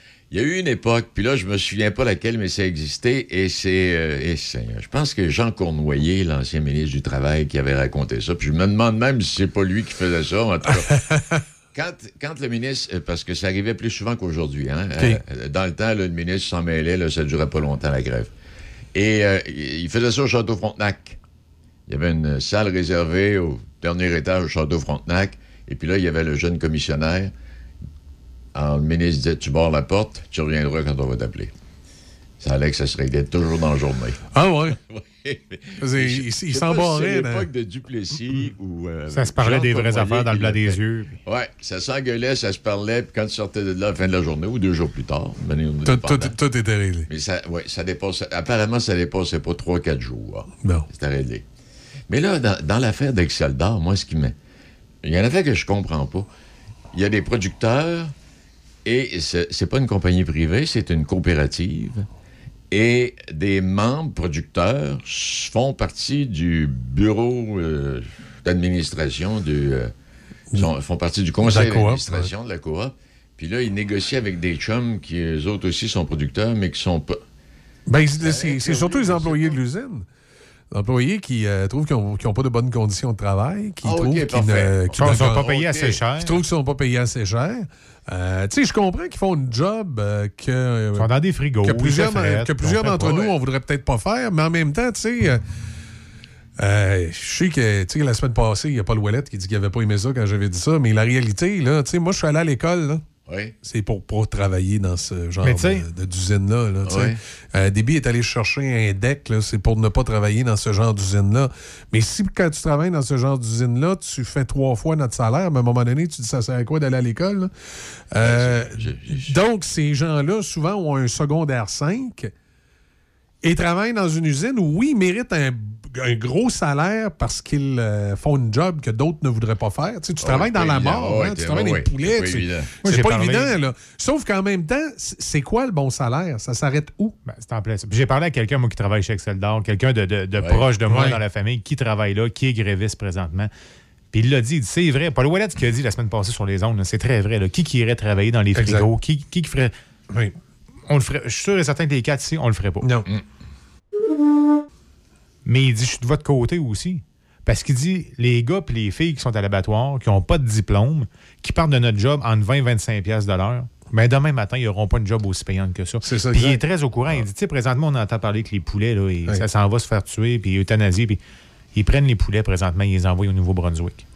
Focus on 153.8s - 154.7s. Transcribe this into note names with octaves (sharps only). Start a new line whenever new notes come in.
G#4
A4
D#4
D4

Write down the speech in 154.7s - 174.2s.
Mais il dit, je suis de votre côté aussi. Parce qu'il dit, les gars et les filles qui sont à l'abattoir, qui n'ont pas de diplôme, qui partent de notre job entre 20 et 25 piastres de l'heure, mais demain matin, ils n'auront pas une job aussi payante que ça. C'est ça, Puis il est très au courant. Il dit, tu sais, présentement, on entend parler que les poulets, là, et Oui. ça s'en va se faire tuer, puis euthanasier, puis ils prennent les poulets présentement, ils les envoient au Nouveau-Brunswick.